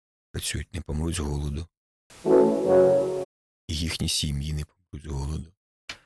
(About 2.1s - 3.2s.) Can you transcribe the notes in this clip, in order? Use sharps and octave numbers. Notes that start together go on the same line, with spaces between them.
E3 A3 C#4 F#4 B4
F#2 C#3 F#3